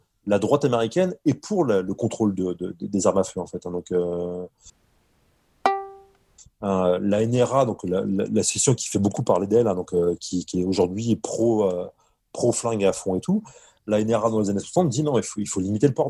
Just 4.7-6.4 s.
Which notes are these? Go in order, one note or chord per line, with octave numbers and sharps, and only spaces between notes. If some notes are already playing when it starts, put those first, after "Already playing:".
G4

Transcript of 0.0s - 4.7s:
la droite américaine est pour le, contrôle de, des armes à feu en fait. Hein. donc euh,